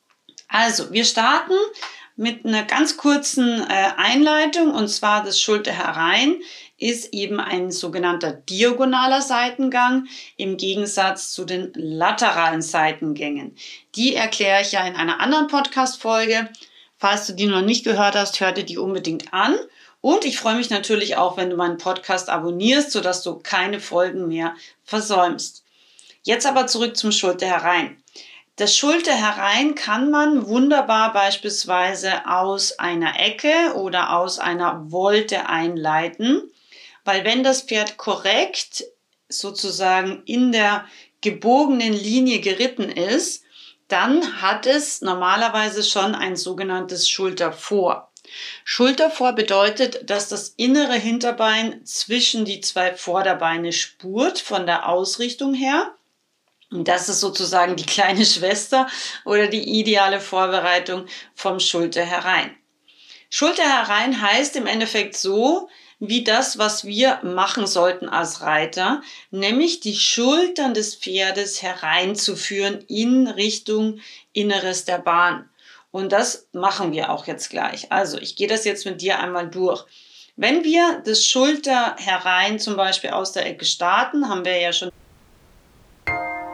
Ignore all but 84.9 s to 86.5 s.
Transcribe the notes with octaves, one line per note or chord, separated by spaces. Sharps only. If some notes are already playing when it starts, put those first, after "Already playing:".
F3 D#4 F4 C7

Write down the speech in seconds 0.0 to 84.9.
Also, wir starten mit einer ganz kurzen äh, Einleitung und zwar das Schulter herein ist eben ein sogenannter diagonaler Seitengang im Gegensatz zu den lateralen Seitengängen. Die erkläre ich ja in einer anderen Podcast-Folge. Falls du die noch nicht gehört hast, hör dir die unbedingt an. Und ich freue mich natürlich auch, wenn du meinen Podcast abonnierst, sodass du keine Folgen mehr versäumst. Jetzt aber zurück zum Schulter herein. Das Schulter herein kann man wunderbar beispielsweise aus einer Ecke oder aus einer Wolte einleiten. Weil wenn das Pferd korrekt sozusagen in der gebogenen Linie geritten ist, dann hat es normalerweise schon ein sogenanntes Schultervor. Schultervor bedeutet, dass das innere Hinterbein zwischen die zwei Vorderbeine spurt von der Ausrichtung her. Und das ist sozusagen die kleine Schwester oder die ideale Vorbereitung vom Schulter herein. Schulter herein heißt im Endeffekt so, wie das, was wir machen sollten als Reiter, nämlich die Schultern des Pferdes hereinzuführen in Richtung Inneres der Bahn. Und das machen wir auch jetzt gleich. Also ich gehe das jetzt mit dir einmal durch. Wenn wir das Schulter herein zum Beispiel aus der Ecke starten, haben wir ja schon